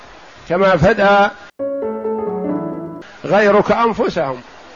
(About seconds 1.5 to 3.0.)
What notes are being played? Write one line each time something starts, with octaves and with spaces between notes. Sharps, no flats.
C#4 C#5
A3 A4
A3 A4
G#4
F#3 F#4
D4
E3 E4
E3 E4
E4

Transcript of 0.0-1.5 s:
كما فدى